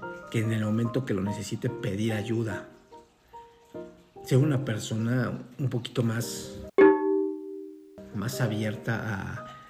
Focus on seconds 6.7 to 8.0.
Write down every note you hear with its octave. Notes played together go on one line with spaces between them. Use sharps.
D#4 G4